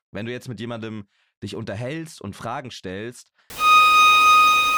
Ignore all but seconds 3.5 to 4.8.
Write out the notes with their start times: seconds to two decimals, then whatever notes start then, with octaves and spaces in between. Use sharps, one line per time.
3.60 D#6